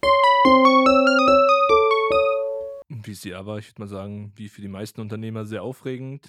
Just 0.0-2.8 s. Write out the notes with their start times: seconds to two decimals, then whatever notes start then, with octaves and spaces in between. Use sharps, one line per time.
0.03 C#5 C6
0.24 B5
0.45 C4 C6
0.65 C#6
0.86 C#5 E6
1.07 F6
1.19 D#6
1.28 C#5 E6
1.49 D#6
1.69 A4 D6
1.91 C#6
2.11 C#5 D#6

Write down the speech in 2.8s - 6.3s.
Wie ja war, ich würde mal sagen, wie für die meisten Unternehmer sehr aufregend.